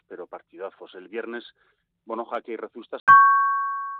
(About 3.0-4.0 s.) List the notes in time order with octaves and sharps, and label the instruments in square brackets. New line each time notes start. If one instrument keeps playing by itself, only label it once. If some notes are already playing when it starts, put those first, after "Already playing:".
[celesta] C#6 G6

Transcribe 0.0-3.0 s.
pero partidazos. El viernes, bueno, Jaque y Rezusta